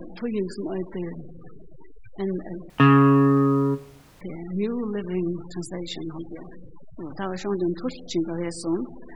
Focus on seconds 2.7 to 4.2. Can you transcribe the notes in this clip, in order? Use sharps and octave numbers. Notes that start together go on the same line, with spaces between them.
C#3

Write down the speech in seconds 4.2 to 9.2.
New Living Translation, hadde jeg. Det var sånn en tolking av det som,